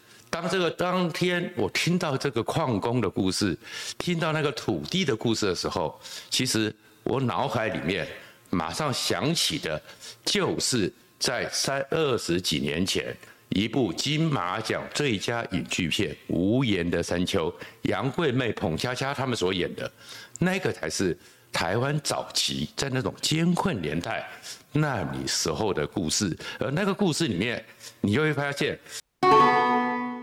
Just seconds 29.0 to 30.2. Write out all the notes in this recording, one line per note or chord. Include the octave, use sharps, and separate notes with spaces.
F#4
A4
B3